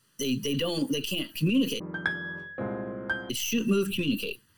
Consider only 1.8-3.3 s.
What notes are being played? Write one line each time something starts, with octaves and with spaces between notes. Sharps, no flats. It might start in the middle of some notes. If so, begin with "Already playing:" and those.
Already playing: F1 F2 D#3 G3
G6
G#6
C2 A#2 G#3 C4
G6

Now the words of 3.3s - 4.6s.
It's shoot, move, communicate.